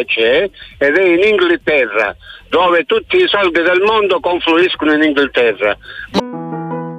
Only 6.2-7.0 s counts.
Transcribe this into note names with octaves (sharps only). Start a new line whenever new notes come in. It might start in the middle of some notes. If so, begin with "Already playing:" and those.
Already playing: B3
E3
E3 A#4
B3 B4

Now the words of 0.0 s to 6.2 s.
c'è ed è in Inghilterra dove tutti i soldi del mondo confluiscono in Inghilterra. Mm.